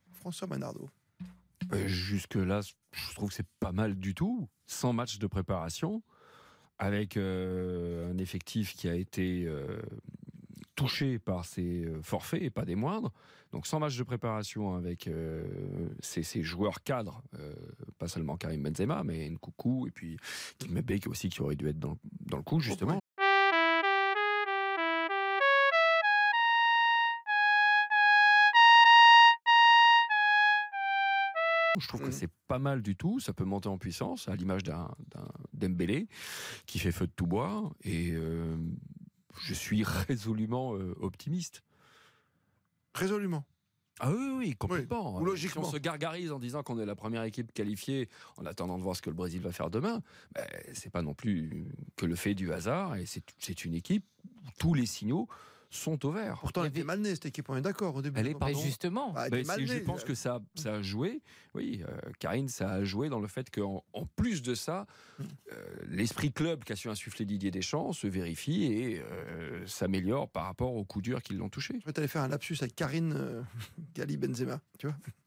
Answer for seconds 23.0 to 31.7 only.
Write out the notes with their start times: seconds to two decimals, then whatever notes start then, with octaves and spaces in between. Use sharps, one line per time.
23.20 G4
23.52 E4
23.83 G4
24.15 G#4
24.46 G4
24.77 E4
25.09 G4
25.41 C#5
25.72 E5
26.03 G#5
26.34 A#5
27.29 G#5
27.92 G#5
28.54 A#5
28.85 A#5
29.49 A#5
30.11 G#5
30.75 G5
31.37 E5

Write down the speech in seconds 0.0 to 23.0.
François Manardo. Euh, Jusque-là, je trouve que c'est pas mal du tout. 100 matchs de préparation, avec euh, un effectif qui a été euh, touché par ces euh, forfaits, et pas des moindres. Donc 100 matchs de préparation avec euh, ces, ces joueurs cadres, euh, pas seulement Karim Benzema, mais Nkoukou, et puis Kimpembe aussi qui aurait dû être dans, dans le coup, justement.